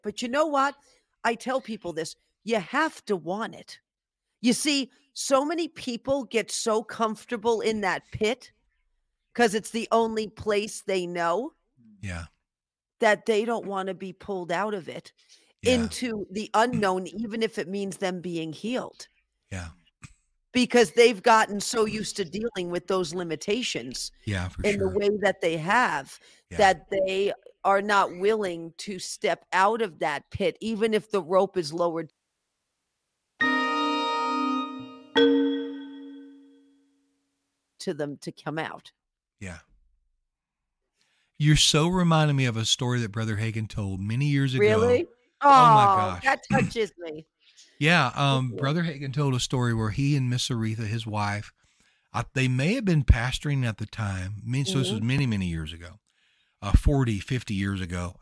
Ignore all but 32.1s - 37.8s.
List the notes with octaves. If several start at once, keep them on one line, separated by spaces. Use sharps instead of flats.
C4 D4 A#4 D#5 D#6 A#6
C#4 A#4